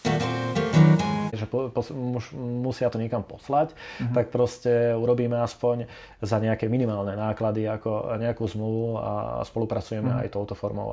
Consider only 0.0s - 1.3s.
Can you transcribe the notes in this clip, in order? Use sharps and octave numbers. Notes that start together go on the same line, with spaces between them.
A#2 D#3 G3 A3 F#4 A4
A#2 C4 F#4 G#4 C5
A3 A#3 G4
D#3 E3 F#3 A3 D4 D#4
G#2 G#3 G#5